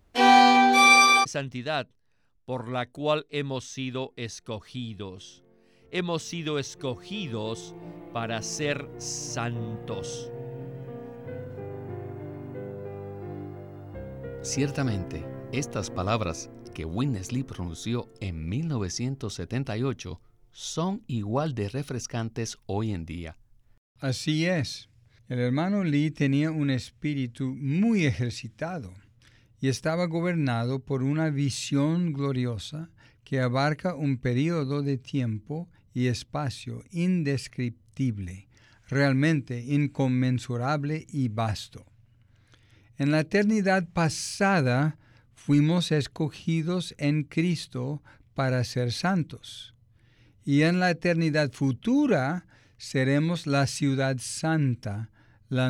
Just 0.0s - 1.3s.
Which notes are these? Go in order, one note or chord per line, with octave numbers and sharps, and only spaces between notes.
B3 G4
G5 D6